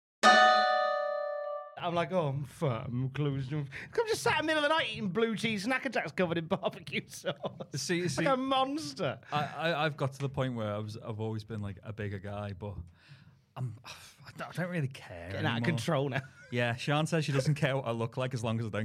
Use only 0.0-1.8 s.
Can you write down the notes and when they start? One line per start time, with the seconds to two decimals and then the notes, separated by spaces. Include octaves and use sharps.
0.23 D5 D#5 F#5